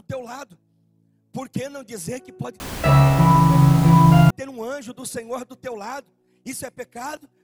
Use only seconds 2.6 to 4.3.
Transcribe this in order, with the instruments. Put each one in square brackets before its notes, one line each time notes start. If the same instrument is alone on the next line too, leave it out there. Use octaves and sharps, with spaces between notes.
[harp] C#2 E5
E3
C#3
E3
F5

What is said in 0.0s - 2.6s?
teu lado. Por que não dizer que pode